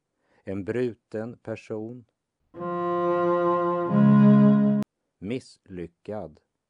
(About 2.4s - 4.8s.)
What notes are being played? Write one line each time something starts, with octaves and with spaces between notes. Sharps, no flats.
F3
C#3 G#3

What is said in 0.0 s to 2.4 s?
En bruten person,